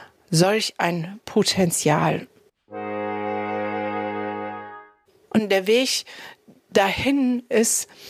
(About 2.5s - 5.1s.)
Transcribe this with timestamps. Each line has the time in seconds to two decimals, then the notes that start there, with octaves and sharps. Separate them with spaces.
2.71 G#2 D#4 F#4 G#4 A#4 C5 F#5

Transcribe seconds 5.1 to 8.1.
Und der Weg dahin ist,